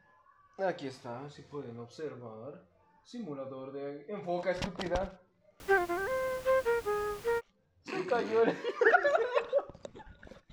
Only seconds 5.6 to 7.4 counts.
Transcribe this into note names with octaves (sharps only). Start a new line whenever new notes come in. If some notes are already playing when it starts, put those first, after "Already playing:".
G4
F4
F4
G4
C5
C5
A#4
G#4
A#4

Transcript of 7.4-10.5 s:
Se cayó el.